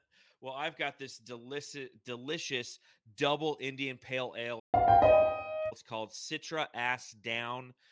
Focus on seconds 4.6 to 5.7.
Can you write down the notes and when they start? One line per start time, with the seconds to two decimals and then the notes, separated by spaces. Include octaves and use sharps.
4.74 F5
4.88 G5
5.02 D#5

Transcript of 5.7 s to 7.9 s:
It's called Citra Ass Down.